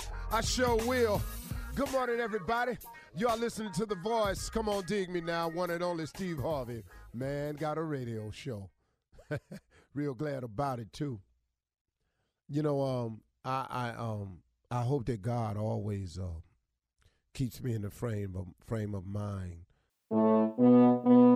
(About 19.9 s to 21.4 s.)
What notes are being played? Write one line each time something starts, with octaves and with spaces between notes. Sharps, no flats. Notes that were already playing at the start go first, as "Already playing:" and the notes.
A2 A3
B2 B3
B2 B3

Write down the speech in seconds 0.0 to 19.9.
I sure will. Good morning, everybody. Y'all listening to The Voice. Come on, dig me now. One and only Steve Harvey. Man, got a radio show. Real glad about it, too. You know, um, I, I, um, I hope that God always uh, keeps me in the frame of frame of mind